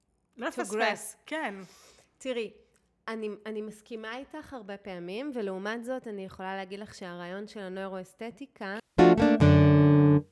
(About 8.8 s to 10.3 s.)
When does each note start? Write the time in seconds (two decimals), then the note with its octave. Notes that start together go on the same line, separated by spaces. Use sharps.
8.98 F3 A3 D4 F4 F#4
9.18 A3 A#3 D4
9.40 F#2 D3 D4